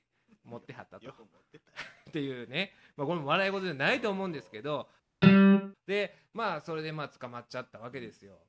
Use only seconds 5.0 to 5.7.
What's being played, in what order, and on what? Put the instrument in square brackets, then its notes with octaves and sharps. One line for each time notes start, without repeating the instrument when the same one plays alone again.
[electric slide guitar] G3